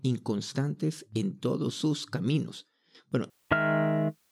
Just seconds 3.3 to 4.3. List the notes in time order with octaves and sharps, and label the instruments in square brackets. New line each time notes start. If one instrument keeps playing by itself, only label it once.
[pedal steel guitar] D#3 G#3 E5 F6